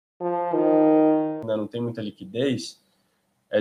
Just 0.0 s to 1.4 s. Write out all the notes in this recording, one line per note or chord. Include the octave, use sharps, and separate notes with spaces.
F3
D#3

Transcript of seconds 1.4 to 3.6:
ainda não tem muita liquidez, é